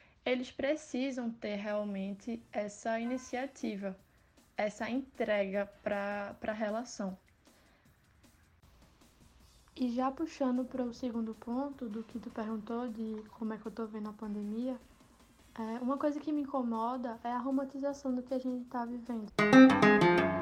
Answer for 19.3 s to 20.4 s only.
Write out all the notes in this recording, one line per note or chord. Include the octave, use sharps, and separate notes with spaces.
G#3
C4
G2
G#3
F3
F#2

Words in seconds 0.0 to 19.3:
eles precisam ter realmente essa iniciativa, essa entrega para a relação. E já puxando para o segundo ponto do que tu perguntou de como é que eu tô vendo a pandemia, é, uma coisa que me incomoda é a romantização do que a gente tá vivendo,